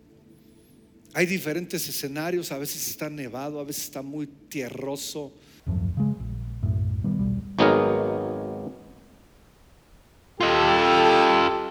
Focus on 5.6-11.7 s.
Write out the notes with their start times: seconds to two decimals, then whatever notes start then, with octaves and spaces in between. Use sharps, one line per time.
5.66 D#1 G#1 F#2 F3
5.97 C#3 G#3
6.19 A#1
6.63 B1 F#2 A2
7.04 B2 D#3 G3 B3
7.19 D#1 B1 G3
7.59 G#1 F#3 B3 D#4 G#4 A#4
10.41 F4 G4 A4 D#5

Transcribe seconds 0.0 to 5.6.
Hay diferentes escenarios, a veces está nevado, a veces está muy tierroso,